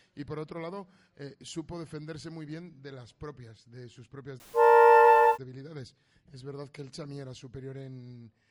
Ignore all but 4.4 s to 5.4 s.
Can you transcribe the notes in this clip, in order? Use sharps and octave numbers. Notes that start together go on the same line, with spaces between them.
A#4 D5 A5 C6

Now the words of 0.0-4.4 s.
y por otro lado eh, supo defenderse muy bien de las propias, de sus propias